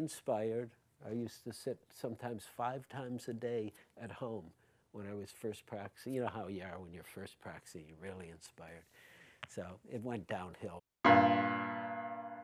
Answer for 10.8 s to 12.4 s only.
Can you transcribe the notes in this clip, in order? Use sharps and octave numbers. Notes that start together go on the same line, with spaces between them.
G2 A#2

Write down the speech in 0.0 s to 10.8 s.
inspired. I used to sit sometimes five times a day at home when I was first practicing. You know how you are when you're first practicing, you're really inspired. So it went downhill